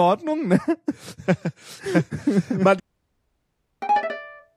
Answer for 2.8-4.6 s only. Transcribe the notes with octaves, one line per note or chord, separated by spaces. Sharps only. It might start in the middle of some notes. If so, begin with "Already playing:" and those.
G5
G#5
D5
E5
D5